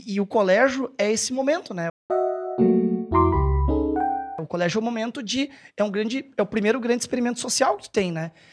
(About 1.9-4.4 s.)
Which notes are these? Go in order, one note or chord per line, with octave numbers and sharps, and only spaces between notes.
F#4 D#5 E5 F#5
F#3 G3 A3 A#3 F#4
F2 E4 F#4 A#5 C6 D6
C#2 G4 B5
C#4 D#4 G#4 A4
F#5 G5